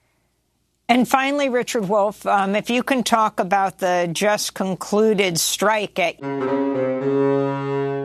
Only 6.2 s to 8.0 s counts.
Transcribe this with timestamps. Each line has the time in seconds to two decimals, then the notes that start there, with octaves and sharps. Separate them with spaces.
6.21 C#3
6.40 C3
6.47 C#3
6.73 C3
7.00 C#3